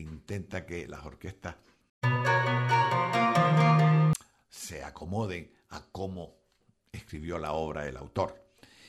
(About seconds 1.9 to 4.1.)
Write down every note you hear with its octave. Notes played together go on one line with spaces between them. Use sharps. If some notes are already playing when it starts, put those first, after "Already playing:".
B2 B3
F#4 A#4 C#5
B3
F#4 A#4 C#5
F3
A#3 F4
D#3 F3
A#3 F4
F3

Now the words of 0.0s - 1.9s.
intenta que las orquestas